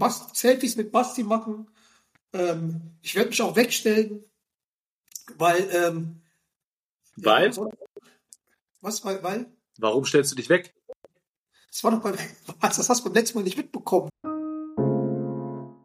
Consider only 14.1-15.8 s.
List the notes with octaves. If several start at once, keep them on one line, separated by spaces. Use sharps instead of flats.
D#4 D#6
C#3 G#3 A3 C4 F4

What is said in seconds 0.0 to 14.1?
Bast Selfies mit Basti machen. Ähm, ich werde mich auch wegstellen, weil ähm, Weil? Ja, was, weil, weil? Warum stellst du dich weg? Das war doch bei, was, das hast du beim letzten Mal nicht mitbekommen,